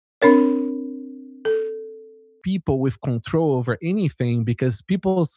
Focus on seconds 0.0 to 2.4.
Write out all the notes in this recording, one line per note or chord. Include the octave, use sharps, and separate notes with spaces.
C4 D4 A#4 C#5
A4